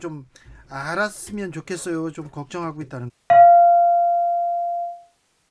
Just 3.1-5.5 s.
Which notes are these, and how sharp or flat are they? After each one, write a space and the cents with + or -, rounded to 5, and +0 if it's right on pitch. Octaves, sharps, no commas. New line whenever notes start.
F5 -15